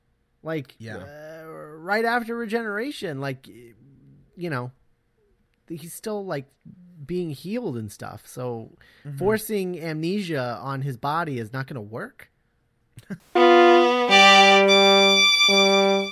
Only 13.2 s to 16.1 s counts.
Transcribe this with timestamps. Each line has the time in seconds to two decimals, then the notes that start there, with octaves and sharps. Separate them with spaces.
13.36 B3 F4
14.11 G3 G4 D5
14.68 D6
15.49 G3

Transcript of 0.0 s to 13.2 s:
Like, Yeah. uh, right after regeneration, like, you know, he's still like being healed and stuff. So Mm-hmm. forcing amnesia on his body is not going to work.